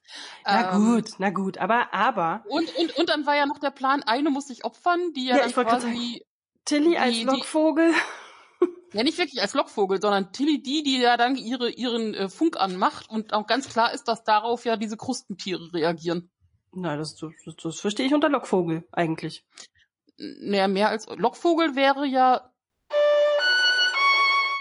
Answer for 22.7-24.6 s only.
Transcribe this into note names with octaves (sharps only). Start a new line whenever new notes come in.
D5
F#6
C#6